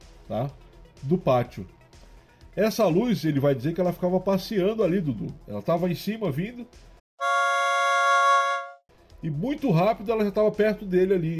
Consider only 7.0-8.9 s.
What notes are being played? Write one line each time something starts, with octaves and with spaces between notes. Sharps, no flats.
C#5 F5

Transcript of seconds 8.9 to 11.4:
e muito rápido ela já estava perto dele ali.